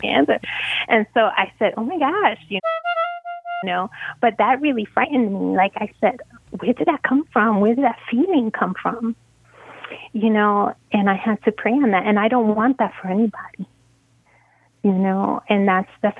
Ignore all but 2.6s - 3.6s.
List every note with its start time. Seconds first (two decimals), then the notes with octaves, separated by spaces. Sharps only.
2.63 E5
2.84 F5
2.95 E5
3.04 F5
3.24 F5
3.44 F5